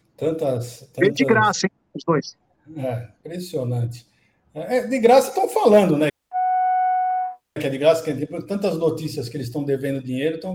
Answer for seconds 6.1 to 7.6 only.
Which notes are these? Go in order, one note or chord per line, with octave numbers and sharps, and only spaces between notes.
F#5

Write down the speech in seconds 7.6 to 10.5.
Que é de graça, que é de, tantas notícias que eles estão devendo dinheiro, então